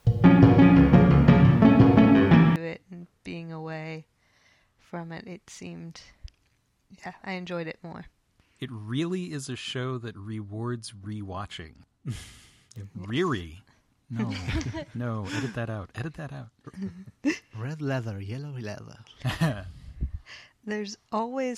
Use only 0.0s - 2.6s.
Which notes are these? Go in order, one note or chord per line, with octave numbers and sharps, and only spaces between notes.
A#2
F3 C#4
A#2
F3 C#4
C#2
C#3 F3 A#3
C#2
C#3 F3 A#3
A#2
A3 C#4
A#2
A3 C#4
G2
E3 A#3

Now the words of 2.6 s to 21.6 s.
it and being away from it, it seemed, yeah, I enjoyed it more. It really is a show that rewards rewatching. Reary. No, no, edit that out. Edit that out. Red leather, yellow leather. There's always